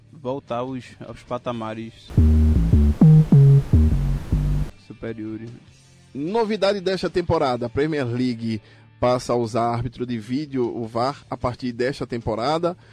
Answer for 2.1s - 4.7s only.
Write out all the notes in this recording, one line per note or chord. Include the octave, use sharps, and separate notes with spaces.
D#2
A1
D2
D#3
C#3
D#2
F#1
G1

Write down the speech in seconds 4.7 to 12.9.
superiores. Novidade desta temporada, a Premier League passa a usar árbitro de vídeo, o VAR, a partir desta temporada.